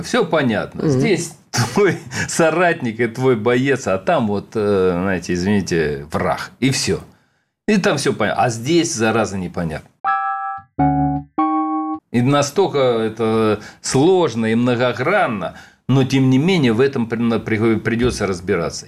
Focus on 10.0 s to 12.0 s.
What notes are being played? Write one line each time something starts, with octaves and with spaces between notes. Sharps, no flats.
G5 D6 E6 G#6
D2 D3 C#4 F#5 G#5
D#4 G5 C#6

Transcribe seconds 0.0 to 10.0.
Все понятно. Угу. Здесь твой соратник и твой боец, а там вот, э, знаете, извините, враг. И все. И там все понятно. А здесь, зараза, непонятно.